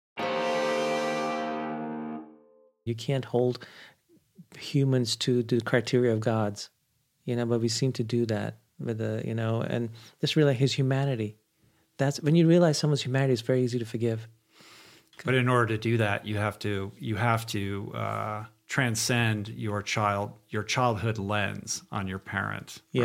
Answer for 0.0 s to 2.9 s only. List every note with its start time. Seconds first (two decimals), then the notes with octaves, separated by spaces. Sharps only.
0.19 A#3 D#4 G4 A4 C5 C#5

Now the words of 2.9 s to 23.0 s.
You can't hold humans to the criteria of gods you know, but we seem to do that with the, you know, and just realize his humanity. That's when you realize someone's humanity, it's very easy to forgive. But in order to do that, you have to you have to uh, transcend your child your childhood lens on your parent, yeah.